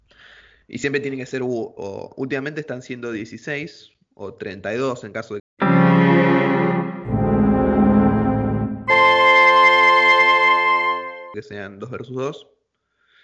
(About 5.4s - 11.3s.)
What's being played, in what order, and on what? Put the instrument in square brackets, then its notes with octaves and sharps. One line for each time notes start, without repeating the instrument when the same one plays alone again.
[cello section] C#3 F3 [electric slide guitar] G3 C4
[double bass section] A1 D2 A2 G#3 C4
[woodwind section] F2 C5 A5 C6